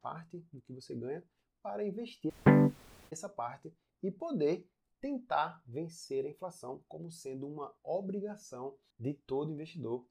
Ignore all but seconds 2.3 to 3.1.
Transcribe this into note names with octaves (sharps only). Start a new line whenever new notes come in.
D3 G3 B3 D4